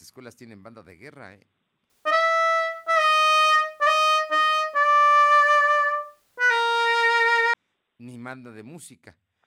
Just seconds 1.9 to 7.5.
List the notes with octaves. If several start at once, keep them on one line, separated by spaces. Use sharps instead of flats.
D#5
E5
E5
D#5
D5
D#5
D#5
D5
B4
A#4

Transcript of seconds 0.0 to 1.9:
escuelas tienen banda de guerra, ¿eh?